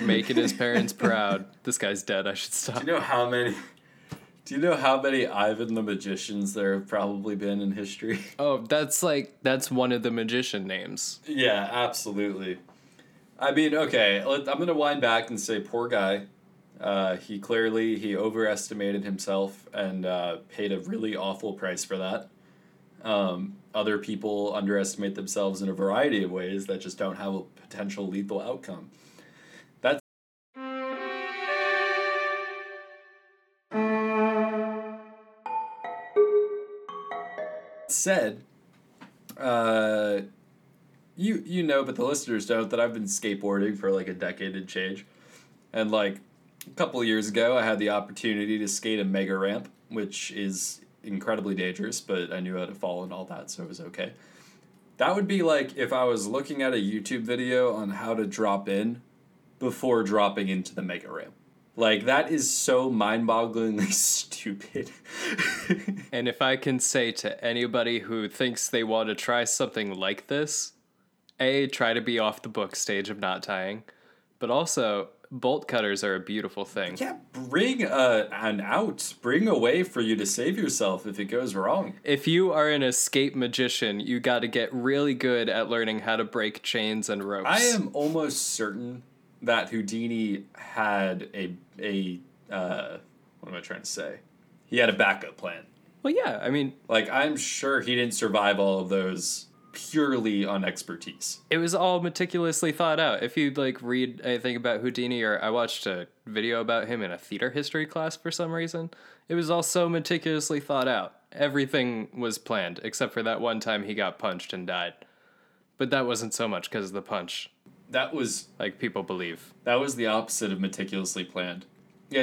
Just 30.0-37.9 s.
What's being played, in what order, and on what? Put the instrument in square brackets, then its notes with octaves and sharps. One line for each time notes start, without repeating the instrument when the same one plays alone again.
[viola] C4
F#4 G4
[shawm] D5
[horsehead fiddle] A3
[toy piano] A5
F5
G#4
C#6
F5
D#5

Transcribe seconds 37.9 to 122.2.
said, uh, you you know, but the listeners don't that I've been skateboarding for like a decade and change, and like a couple years ago, I had the opportunity to skate a mega ramp, which is incredibly dangerous, but I knew how to fall and all that, so it was okay. That would be like if I was looking at a YouTube video on how to drop in before dropping into the mega ramp. Like that is so mind-bogglingly stupid. And if I can say to anybody who thinks they want to try something like this, A, try to be off the book stage of knot tying, but also bolt cutters are a beautiful thing. yeah, bring a, an out, bring a way for you to save yourself if it goes wrong. If you are an escape magician, you got to get really good at learning how to break chains and ropes. I am almost certain that Houdini had a a uh, what am I trying to say? He had a backup plan. Well, yeah, I mean, Like I'm sure he didn't survive all of those purely on expertise. it was all meticulously thought out. If you like read anything about Houdini, or I watched a video about him in a theater history class for some reason, it was all so meticulously thought out. Everything was planned except for that one time he got punched and died. But that wasn't so much because of the punch, That was like people believe. that was the opposite of meticulously planned. Yeah,